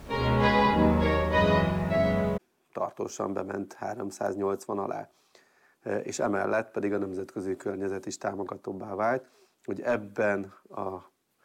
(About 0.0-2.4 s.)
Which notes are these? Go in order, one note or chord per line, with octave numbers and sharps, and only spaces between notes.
C#2 B2 G#3 C#4 A#4
G#4 B4
D#2 D#3 F#3
A#4 C#5
G#1 F#2 C#3 E3 G#3 B4 D#5
F#2 C#3 G#3 B3 C#5 E5